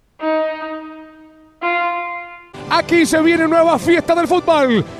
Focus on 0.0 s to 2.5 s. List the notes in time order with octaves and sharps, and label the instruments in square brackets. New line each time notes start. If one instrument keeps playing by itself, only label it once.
[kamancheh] D#4
F4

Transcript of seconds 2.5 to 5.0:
Aquí se viene nueva fiesta del fútbol.